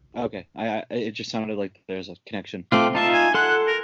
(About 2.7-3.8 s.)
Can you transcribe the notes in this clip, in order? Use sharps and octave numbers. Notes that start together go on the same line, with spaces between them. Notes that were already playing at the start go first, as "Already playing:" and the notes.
A3 C4 F4 D6
D#4 F4 E5 A5
G#5
A4 F#5 C6 F#6
A#4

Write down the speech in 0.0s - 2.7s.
Okay, I, I it just sounded like there's a connection.